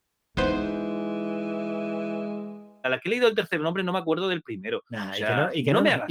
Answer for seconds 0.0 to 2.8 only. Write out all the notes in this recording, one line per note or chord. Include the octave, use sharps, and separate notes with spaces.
E3 G#3 B3 D#4 C5